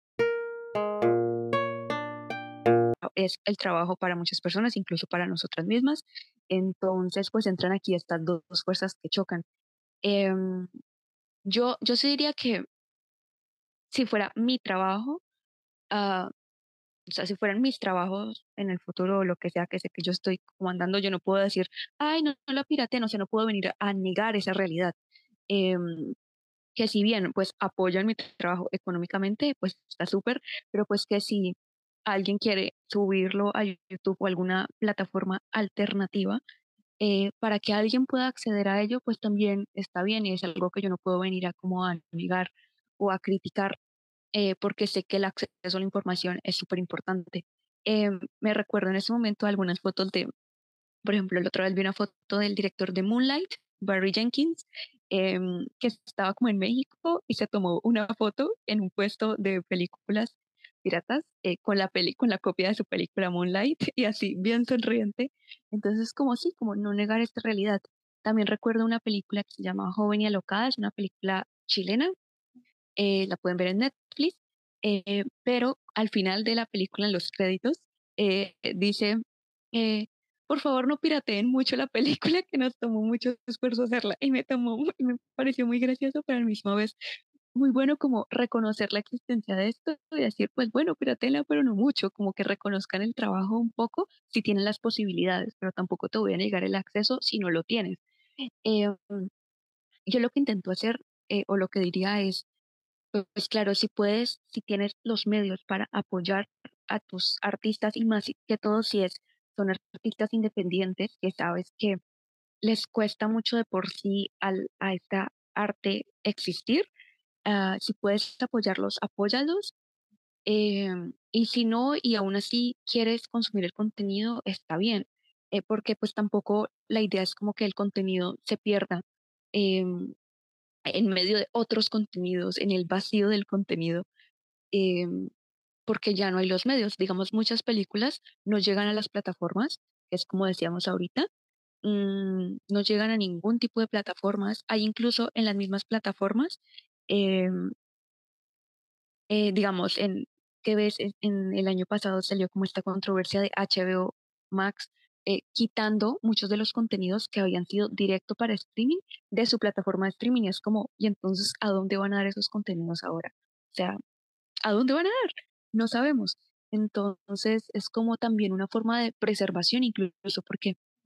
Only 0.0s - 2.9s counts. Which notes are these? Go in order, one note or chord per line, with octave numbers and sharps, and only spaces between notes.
A#4
G#3
A#2
C#5
D4
G5
A#2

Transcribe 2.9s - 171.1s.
es el trabajo para muchas personas, incluso para nosotras mismas. Entonces pues entran aquí estas dos, fuerzas que chocan. Em, yo, yo sí diría que si fuera mi trabajo, uh, o sea, si fueran mis trabajos en el futuro o lo que sea que sé que yo estoy comandando, yo no puedo decir, ay, no, no la no sé, no puedo venir a negar esa realidad. Eh, que si bien pues apoyan mi trabajo económicamente, pues está súper, pero pues que si alguien quiere subirlo a YouTube o alguna plataforma alternativa, eh, para que alguien pueda acceder a ello, pues también está bien y es algo que yo no puedo venir a como a negar o a criticar eh, porque sé que el acceso a la información es súper importante. Em, me recuerdo en ese momento algunas fotos de, por ejemplo, la otra vez vi una foto del director de Moonlight, Barry Jenkins, em, que estaba como en México y se tomó una foto en un puesto de películas piratas eh, con la peli con la copia de su película Moonlight y así bien sonriente. Entonces, como sí, como no negar esta realidad. También recuerdo una película que se llama Joven y Alocada, es una película chilena, eh, la pueden ver en Netflix, eh, pero al final de la película, en los créditos, dice, por favor no pirateen mucho la película, que nos tomó mucho esfuerzo hacerla y me tomó, me pareció muy gracioso, pero al mismo vez muy bueno como reconocer la existencia de esto y decir, pues bueno, piratela, pero no mucho, como que reconozcan el trabajo un poco si tienen las posibilidades, pero tampoco te voy a negar el acceso si no lo tienes. Em, yo lo que intento hacer, eh, o lo que diría es, pues claro, si puedes, si tienes los medios para apoyar a tus artistas y más que todo si es son artistas independientes que sabes que les cuesta mucho de por sí al, a esta arte existir. Ah, si puedes apoyarlos, apóyalos. Em, y si no, y aún así quieres consumir el contenido, está bien, eh, porque pues tampoco la idea es como que el contenido se pierda em, en medio de otros contenidos, en el vacío del contenido. Em, porque ya no hay los medios. Digamos, muchas películas no llegan a las plataformas, que es como decíamos ahorita, mm, no llegan a ningún tipo de plataformas. Hay incluso en las mismas plataformas, em, eh, digamos, en que ves en, el año pasado salió como esta controversia de HBO Max eh, quitando muchos de los contenidos que habían sido directo para streaming de su plataforma de streaming. es como, ¿y entonces a dónde van a dar esos contenidos ahora? O sea, ¿a dónde van a dar? no sabemos. Entonces es como también una forma de preservación incluso porque,